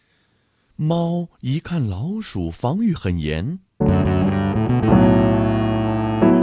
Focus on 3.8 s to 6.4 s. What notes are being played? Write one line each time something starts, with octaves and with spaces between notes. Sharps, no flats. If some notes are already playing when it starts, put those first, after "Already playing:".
Already playing: D2 D3 F#3
F#2
F#2
G2
A2
B2
A2
B1 B2 F#3
F#3 B3 E4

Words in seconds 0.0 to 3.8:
猫一看老鼠防御很严，